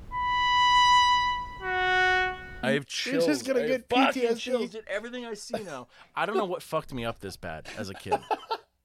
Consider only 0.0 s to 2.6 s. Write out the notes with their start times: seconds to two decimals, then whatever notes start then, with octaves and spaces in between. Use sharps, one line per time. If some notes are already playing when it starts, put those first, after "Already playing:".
0.14 B5
1.62 F#4